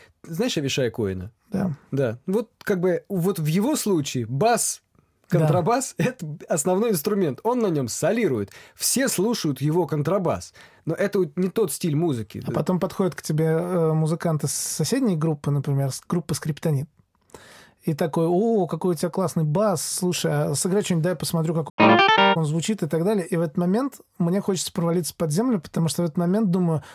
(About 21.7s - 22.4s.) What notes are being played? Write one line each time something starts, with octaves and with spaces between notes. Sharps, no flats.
A2 G3 D#4
F4
G4
A4
G3 A#4